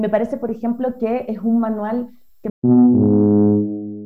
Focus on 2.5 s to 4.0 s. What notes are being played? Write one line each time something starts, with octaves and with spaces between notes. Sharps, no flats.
B2
G#2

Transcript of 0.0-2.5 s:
me parece, por ejemplo, que es un manual que a